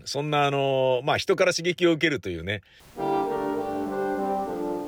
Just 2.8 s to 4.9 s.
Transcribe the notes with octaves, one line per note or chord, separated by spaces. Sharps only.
D3 G3 A#3 E4 G4
D3 A3 D4 G4 A#4
G2 D3 A3 D4 G4
G3 D4 G4 C5
G3 C4 G4
A#2 F3 A#3 D4 A4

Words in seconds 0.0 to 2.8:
そんなあの、まあ、人から刺激を受けるというね、